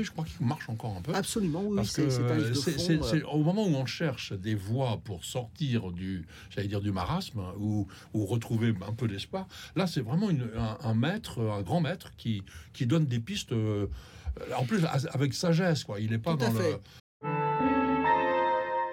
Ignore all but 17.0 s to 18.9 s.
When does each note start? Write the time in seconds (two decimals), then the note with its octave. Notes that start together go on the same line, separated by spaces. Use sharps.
17.24 D3 E3 A4 B4
17.60 D#2 C4 C#4
18.04 F4 C5 D#5 A#5 A6 A#6